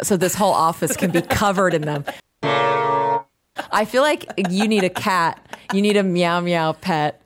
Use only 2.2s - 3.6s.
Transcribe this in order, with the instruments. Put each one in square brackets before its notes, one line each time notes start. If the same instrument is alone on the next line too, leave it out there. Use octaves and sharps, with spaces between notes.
[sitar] A#2 C#3 A3